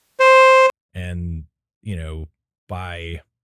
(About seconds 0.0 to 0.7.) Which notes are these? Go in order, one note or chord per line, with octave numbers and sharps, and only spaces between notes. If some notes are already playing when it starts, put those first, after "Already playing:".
C5